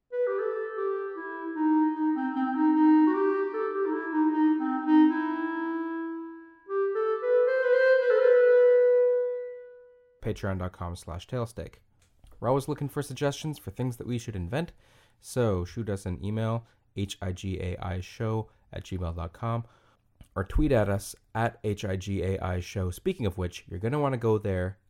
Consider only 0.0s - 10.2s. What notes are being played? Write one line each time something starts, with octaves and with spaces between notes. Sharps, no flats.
B4
G4
A4
G4
E4
D#4
D#4
C4
C4
C4
D#4
D#4
F#4
G4
A4
G4
D#4
E4
D#4
D#4
C4
D#4
E4
G4
A4
B4
C5
B4
C5
B4
A4
B4